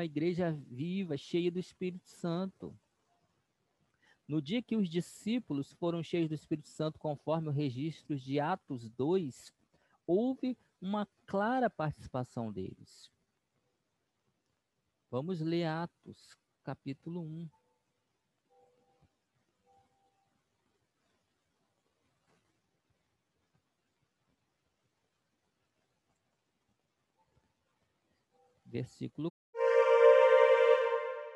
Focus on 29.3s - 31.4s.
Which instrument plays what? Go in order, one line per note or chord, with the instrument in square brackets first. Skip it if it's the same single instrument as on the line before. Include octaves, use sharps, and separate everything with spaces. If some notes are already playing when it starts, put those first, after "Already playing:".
[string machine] A#4 C5 D5